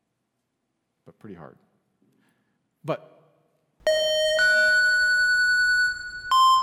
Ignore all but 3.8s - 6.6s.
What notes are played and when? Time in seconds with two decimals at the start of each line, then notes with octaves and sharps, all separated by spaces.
3.87 D#5
4.39 F#6
6.31 C6